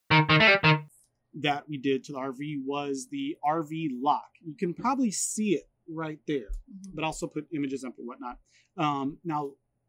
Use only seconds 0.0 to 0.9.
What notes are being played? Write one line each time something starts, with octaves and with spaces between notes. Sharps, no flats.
D#3
D#3
A3
G3
D#3